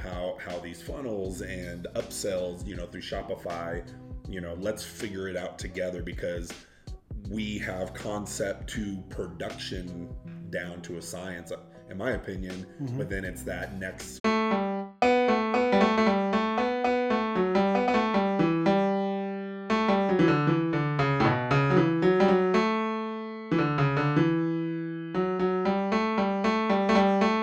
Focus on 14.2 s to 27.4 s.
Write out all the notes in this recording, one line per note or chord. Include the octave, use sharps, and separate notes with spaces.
A3
G3
B3
A3
B3
G3
A3
A3
G3
A3
B3
B3
A3
F#3
G3
B3
B3
A3
G3
E3
G3
A3
G3
F#3
E3
D3
E3
D3
C#3
A2
B2
C#3
F#3
E3
F#3
G3
F#3
A3
E3
D3
C#3
D3
E3
F#3
F#3
G3
A3
G3
A3
G3
A3
G3
A3